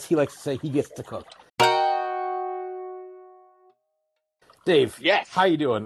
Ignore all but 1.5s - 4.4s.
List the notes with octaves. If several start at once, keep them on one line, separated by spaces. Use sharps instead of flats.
F#4 A#4 D#5 F#5 G5